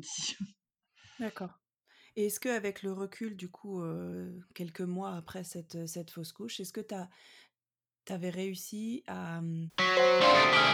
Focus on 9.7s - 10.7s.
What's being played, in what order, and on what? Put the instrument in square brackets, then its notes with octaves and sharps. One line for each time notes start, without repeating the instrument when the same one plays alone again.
[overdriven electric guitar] F#3 [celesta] B6
[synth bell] C5 F#5
[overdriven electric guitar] D3 F3 [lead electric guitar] A3 C4 [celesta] D5 F5 C6
[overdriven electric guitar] D2 C3 [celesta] D#6 A6 D7
[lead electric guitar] D4 G#4 [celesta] F6 G7 [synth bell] B6 D7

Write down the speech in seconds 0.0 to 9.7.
dit. D'accord. Et est-ce qu'avec le recul, du coup, quelques mois après cette, cette fausse couche, est-ce que tu avais réussi à,